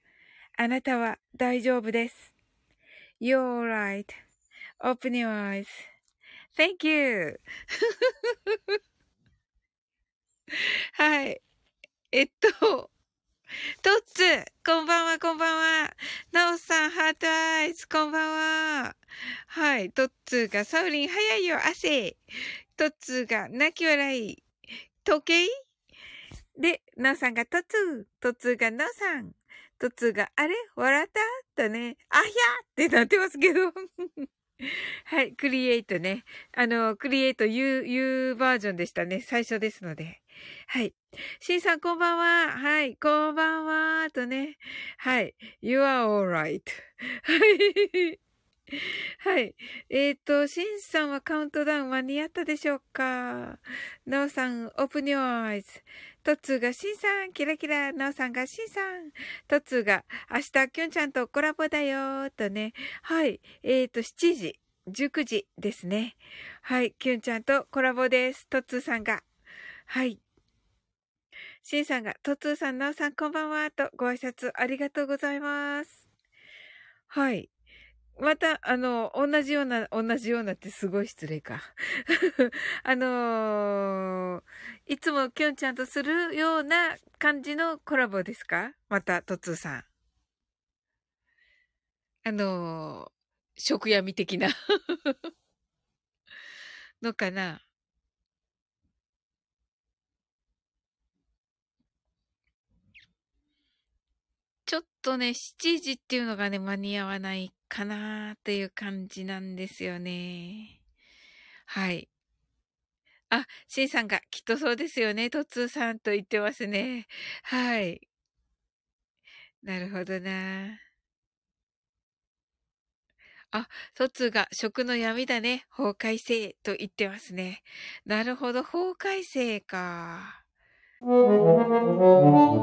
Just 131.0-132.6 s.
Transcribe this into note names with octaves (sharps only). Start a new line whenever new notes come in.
B3
G#3
E3
A#3
A#3
F3
F#3
D3
D4
A2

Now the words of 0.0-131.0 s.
あなたは大丈夫です。You're right.Open your eyes.Thank you. はい。えっと、トッツ、こんばんは、こんばんは。ナオさん、ハートアイズ、こんばんは。はい、トッツが、サウリン、早いよ、汗。トッツが、泣き笑い。時計？で、ナオさんが、トツ、トツが、ナオさん。トツが、あれ？笑った？とね、あひゃってなってますけど。はい、クリエイトね。あの、クリエイト U、U バージョンでしたね。最初ですので。はい。シンさん、こんばんは。はい、こんばんは。とね。はい。You are alright. はい。はい。えっ、ー、と、シンさんはカウントダウン間に合ったでしょうか？ナオさん、 open your eyes。トッツーがシンさん、キラキラ。ナオさんがシンさん。トッツーが、明日、キュンちゃんとコラボだよーとね。はい。えっ、ー、と、7時、19時ですね。はい。キュンちゃんとコラボです。トッツーさんが。はい。シンさんが、トッツーさん、ナオさん、こんばんは。と、ご挨拶ありがとうございます。はい。また、あの、同じような、同じようなってすごい失礼か。あのー、いつもきょんちゃんとするような感じのコラボですか？また、とつーさん。あのー、食闇的なのかな ちょっとね、7時っていうのがね、間に合わないかなっていう感じなんですよね。はい。あ、シンさんがきっとそうですよね。トツーさんと言ってますね。はい。なるほどな。あ、トツーが食の闇だね。法改正と言ってますね。なるほど、法改正か。